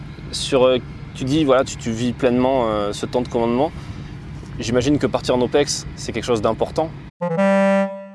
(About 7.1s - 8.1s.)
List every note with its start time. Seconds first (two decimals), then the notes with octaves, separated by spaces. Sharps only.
7.21 F3
7.29 E3
7.37 G3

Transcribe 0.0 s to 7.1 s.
Sur, euh, tu dis, voilà, tu, vis pleinement euh, ce temps de commandement. J'imagine que partir en OPEX, c'est quelque chose d'important